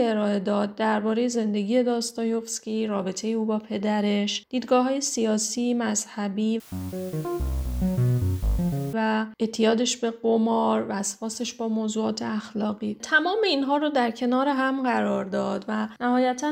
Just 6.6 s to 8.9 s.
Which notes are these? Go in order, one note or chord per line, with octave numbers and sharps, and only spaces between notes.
F#2
F#3
D#3
F4
C2
B1
F#3
B2
F#2
G#1
F3
C#3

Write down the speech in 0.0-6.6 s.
ارائه داد درباره زندگی داستایوفسکی رابطه او با پدرش دیدگاه های سیاسی مذهبی